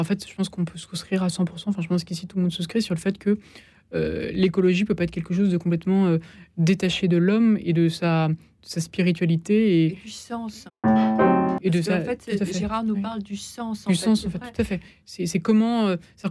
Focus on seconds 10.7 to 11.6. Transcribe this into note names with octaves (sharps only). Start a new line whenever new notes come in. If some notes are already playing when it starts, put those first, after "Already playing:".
A2
F#3 C4 D#4